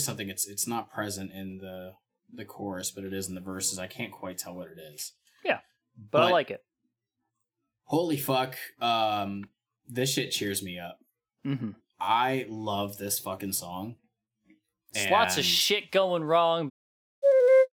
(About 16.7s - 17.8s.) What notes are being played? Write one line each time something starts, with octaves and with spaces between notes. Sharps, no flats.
C#5
C5
B4
C5